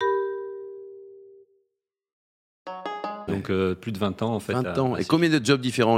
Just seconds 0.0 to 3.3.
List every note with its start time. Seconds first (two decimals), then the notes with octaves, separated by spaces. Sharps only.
0.01 G4 A#4 B5
2.67 F#3
2.86 G#4
3.04 G#3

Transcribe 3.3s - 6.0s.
donc euh, plus de 20 ans en fait. 20 à- ans. à Et combien de jobs différents?